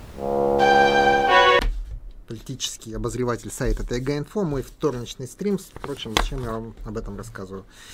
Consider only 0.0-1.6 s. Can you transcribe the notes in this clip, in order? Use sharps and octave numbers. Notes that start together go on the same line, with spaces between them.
C#2
G5
F#4 B4 C#5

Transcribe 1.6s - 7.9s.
политический обозреватель сайта ТГ-инфо, мой вторничный стрим. Впрочем, зачем я вам об этом рассказываю?